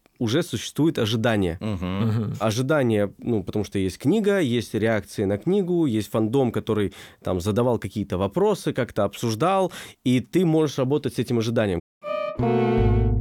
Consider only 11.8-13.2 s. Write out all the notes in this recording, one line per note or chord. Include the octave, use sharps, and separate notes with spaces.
D5 D#5
B2 A3 A#3 F#4
G#1 D2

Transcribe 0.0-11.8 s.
уже существует ожидание. Угу. Ожидание, ну, потому что есть книга, есть реакции на книгу, есть фандом, который там задавал какие-то вопросы, как-то обсуждал, и ты можешь работать с этим ожиданием.